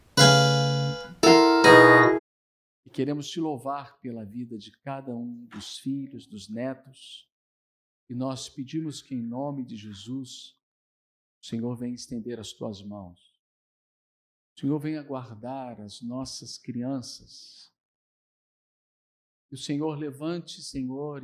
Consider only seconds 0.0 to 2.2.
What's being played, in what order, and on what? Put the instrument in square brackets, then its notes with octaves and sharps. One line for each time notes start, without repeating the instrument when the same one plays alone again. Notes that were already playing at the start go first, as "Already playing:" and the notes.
[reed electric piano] C#3 A3 [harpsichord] B4 F5 G#5
[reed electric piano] E4 F#5 [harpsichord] A4 [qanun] A#4 C6
[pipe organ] B2 A#6 [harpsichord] D#4 [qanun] E4 G#4 [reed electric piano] B4